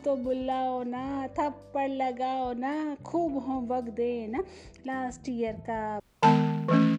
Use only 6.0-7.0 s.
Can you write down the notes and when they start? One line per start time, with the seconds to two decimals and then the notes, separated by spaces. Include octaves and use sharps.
6.23 D#3 G#3 B3 A5
6.68 E3 A3 C#4